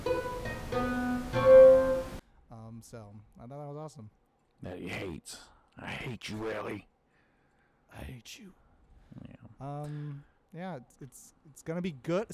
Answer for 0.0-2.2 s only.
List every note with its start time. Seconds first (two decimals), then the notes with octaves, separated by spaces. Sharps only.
0.06 B4
0.45 D#4
0.72 B3
1.33 F3 C4 C#5